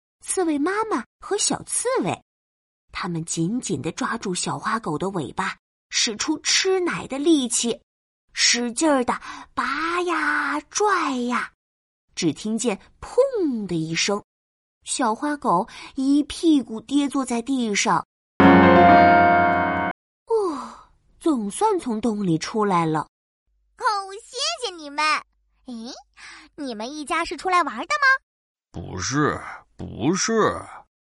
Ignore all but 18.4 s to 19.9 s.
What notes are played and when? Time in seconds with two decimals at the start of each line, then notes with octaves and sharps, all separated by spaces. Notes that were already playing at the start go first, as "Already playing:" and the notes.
Already playing: F#2 F3 G#3 C#4
18.63 C5
18.76 F4
18.89 D#4